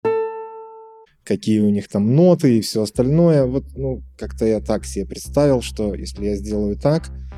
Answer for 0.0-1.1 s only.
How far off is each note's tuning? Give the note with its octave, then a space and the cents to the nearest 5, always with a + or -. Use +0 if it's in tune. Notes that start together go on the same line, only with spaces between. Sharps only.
A4 +20